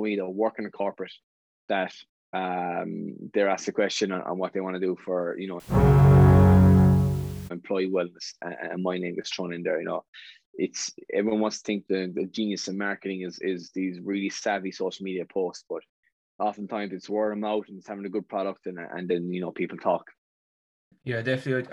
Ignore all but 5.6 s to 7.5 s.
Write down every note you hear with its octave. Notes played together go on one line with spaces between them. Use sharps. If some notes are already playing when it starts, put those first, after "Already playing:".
B1 F#2 C#3 F#3